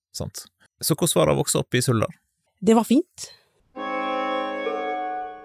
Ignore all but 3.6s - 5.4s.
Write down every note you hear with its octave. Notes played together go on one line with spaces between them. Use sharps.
G#2 C4 C#5 C#6
A4 F#5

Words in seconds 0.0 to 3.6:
sant. Så hvordan var det å vokse opp i Suldal? Det var fint.